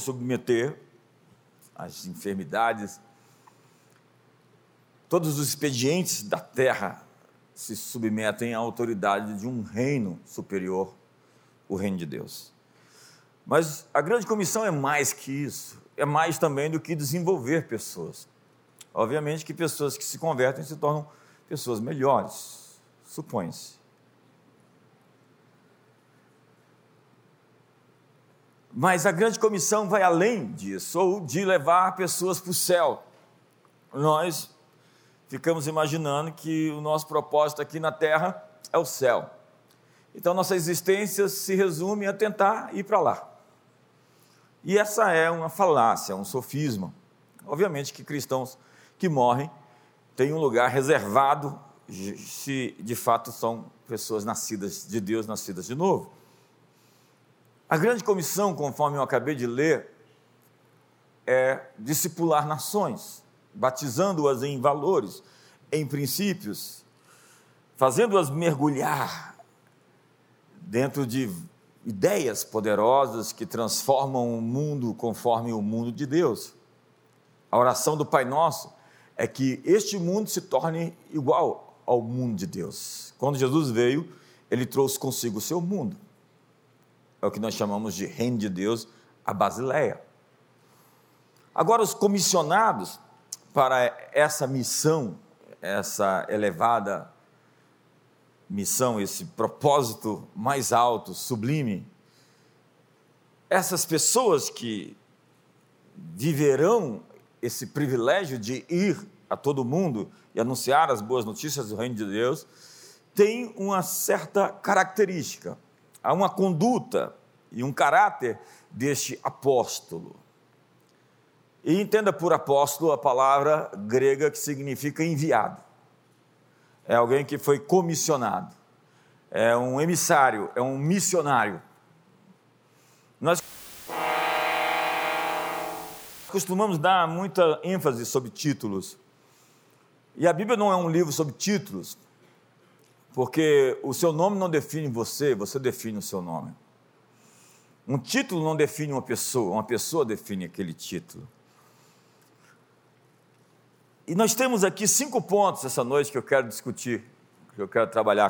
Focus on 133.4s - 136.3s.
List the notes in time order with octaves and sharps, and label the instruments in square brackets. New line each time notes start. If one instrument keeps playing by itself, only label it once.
[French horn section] F2 B2 D#3 E3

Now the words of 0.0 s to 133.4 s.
submeter, as enfermidades, todos os expedientes da terra se submetem à autoridade de um reino superior, o reino de Deus. Mas a grande comissão é mais que isso, é mais também do que desenvolver pessoas. Obviamente que pessoas que se convertem se tornam pessoas melhores, supõe-se. Mas a grande comissão vai além disso, ou de levar pessoas para o céu. Nós ficamos imaginando que o nosso propósito aqui na terra é o céu. Então nossa existência se resume a tentar ir para lá. E essa é uma falácia, um sofisma. Obviamente que cristãos que morrem têm um lugar reservado se de fato são pessoas nascidas de Deus, nascidas de novo. A grande comissão, conforme eu acabei de ler, é discipular nações, batizando-as em valores, em princípios, fazendo-as mergulhar dentro de ideias poderosas que transformam o mundo conforme o mundo de Deus. A oração do Pai Nosso é que este mundo se torne igual ao mundo de Deus. Quando Jesus veio, ele trouxe consigo o seu mundo. É o que nós chamamos de reino de Deus, a Basileia. Agora, os comissionados para essa missão, essa elevada missão, esse propósito mais alto, sublime, essas pessoas que viverão esse privilégio de ir a todo mundo e anunciar as boas notícias do reino de Deus, tem uma certa característica, há uma conduta e um caráter deste apóstolo. E entenda por apóstolo a palavra grega que significa enviado. É alguém que foi comissionado, é um emissário, é um missionário. Nós